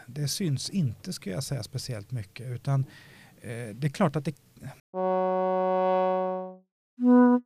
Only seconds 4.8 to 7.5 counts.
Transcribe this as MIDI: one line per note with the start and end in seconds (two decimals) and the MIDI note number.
4.96 6.57 54
6.99 7.35 59